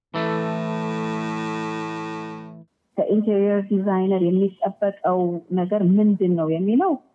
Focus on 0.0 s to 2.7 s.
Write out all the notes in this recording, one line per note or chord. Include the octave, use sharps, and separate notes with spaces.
A2 E3 A3